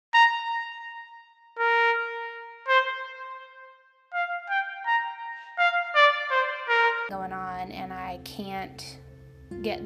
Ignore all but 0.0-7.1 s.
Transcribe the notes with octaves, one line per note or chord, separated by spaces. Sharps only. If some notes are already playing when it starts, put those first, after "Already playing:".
A#5
A#4
C5
F5
G5
A#5
F5
D5
C5
A#4